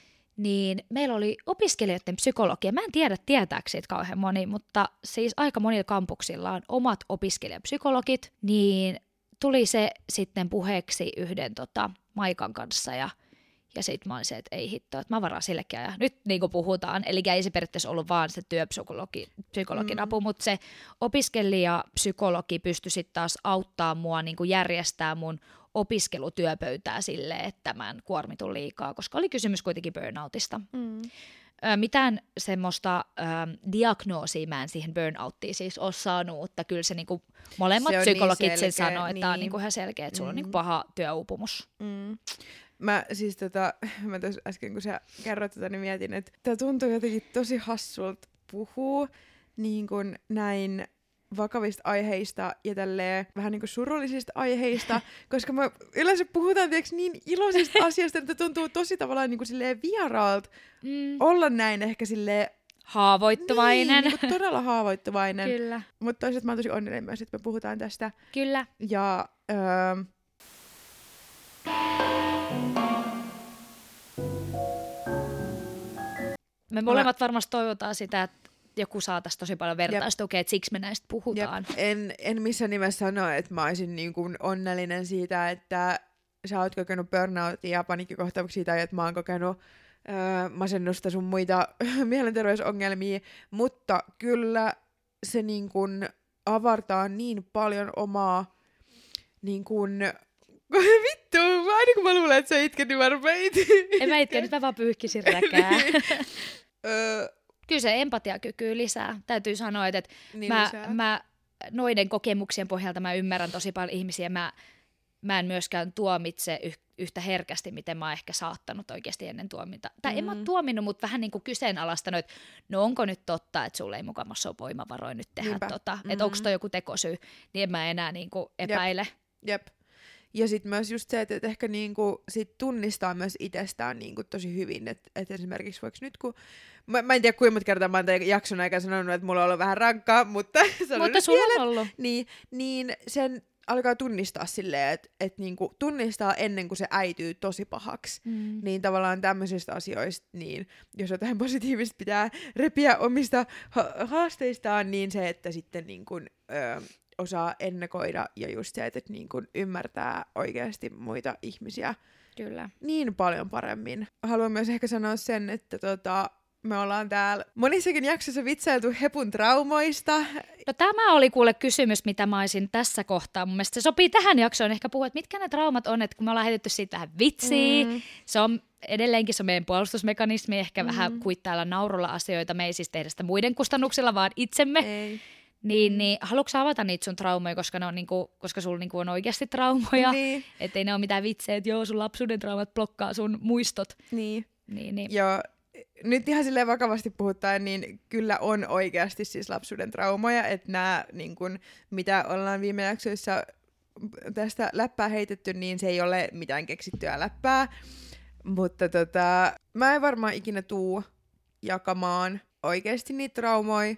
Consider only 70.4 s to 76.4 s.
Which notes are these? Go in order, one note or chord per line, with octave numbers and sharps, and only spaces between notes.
D#4 E5 A5 B5
C5
D3 F#3 B3
A3 A#3 F5 D6
G1 E3 B4
C#5 F5
C#2 A#2 C#5 A5 G6
A2 F#3
G5 G#6
A#2 C#5 A6 B6